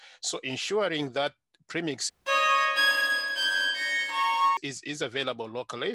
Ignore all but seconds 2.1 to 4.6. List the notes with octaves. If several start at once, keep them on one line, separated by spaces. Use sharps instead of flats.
C#5 D#5
G#6
G6 G#6
A#6 C#7
A#5 C#6